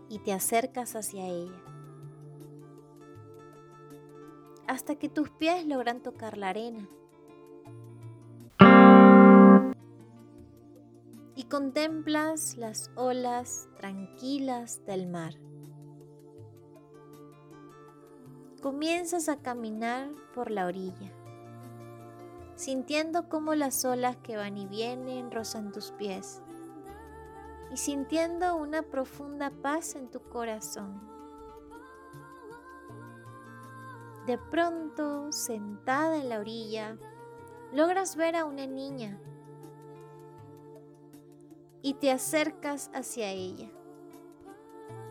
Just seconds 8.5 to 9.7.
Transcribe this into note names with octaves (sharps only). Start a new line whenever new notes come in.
G3 A#3 C4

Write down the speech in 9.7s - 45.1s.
Y contemplas las olas tranquilas del mar. Comienzas a caminar por la orilla, sintiendo cómo las olas que van y vienen rozan tus pies y sintiendo una profunda paz en tu corazón. De pronto, sentada en la orilla, logras ver a una niña y te acercas hacia ella.